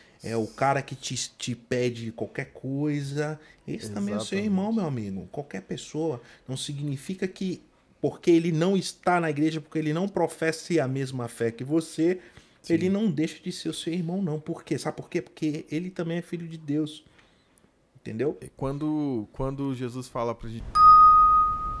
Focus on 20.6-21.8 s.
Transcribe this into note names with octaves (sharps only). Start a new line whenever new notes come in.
D#6